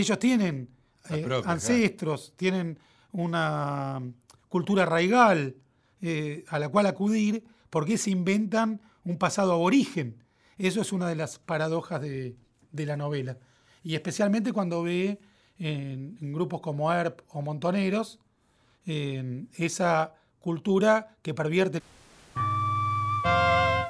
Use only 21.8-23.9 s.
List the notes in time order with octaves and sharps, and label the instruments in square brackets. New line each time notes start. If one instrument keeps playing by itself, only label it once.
[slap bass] G#2 B2 [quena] D6
[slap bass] F2 A2 D#3 [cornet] C5 [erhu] F5